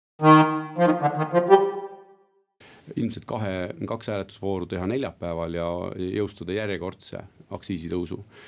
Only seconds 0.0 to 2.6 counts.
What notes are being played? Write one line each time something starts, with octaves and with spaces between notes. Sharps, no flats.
D#3
F3
D#3
D3
D#3
F3
G3